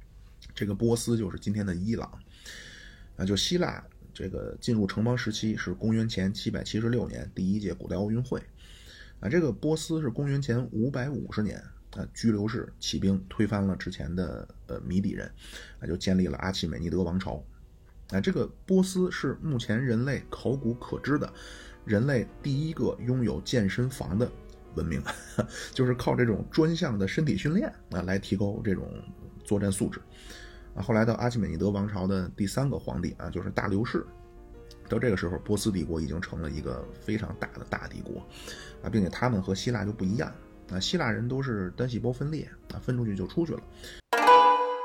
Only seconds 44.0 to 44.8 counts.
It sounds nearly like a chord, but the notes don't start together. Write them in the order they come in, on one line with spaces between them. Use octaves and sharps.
A#3 D4 G#4 B4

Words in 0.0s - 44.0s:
这个波斯就是今天的伊朗啊。就希腊这个进入城邦时期是公元前七百七十六年第一届古代奥运会。啊，这个波斯是公元前五百五十年啊，居留士起兵推翻了之前的呃米底人，啊，就建立了阿契美尼德王朝。啊，这个波斯是目前人类考古可知的，人类第一个拥有健身房的文明，就是靠这种专项的身体训练啊来提高这种作战素质。后来到阿契美尼德王朝的第三个皇帝啊，就是大流士。到这个时候，波斯帝国已经成了一个非常大的大帝国，啊，并且他们和希腊就不一样，啊，希腊人都是单细胞分裂，啊，分出去就出去了，